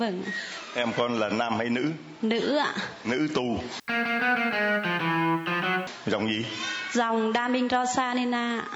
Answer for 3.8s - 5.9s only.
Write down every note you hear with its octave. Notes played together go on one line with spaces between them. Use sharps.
A#3
A#3
B3
A#3
G#3
F3
E3
F3
F#3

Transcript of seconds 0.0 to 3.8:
mừng. Em con là nam hay nữ? Nữ ạ. Nữ tu